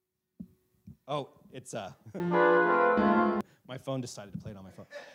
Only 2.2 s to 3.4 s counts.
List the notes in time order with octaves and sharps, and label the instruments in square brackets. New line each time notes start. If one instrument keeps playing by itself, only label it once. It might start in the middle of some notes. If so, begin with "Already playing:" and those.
Already playing: [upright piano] F3
[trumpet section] D4 F4 G#4 B4
A3 C4 F4 B4
[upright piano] G#3 [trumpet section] A3 C4 F4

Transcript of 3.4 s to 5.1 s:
my phone decided to play it on my phone.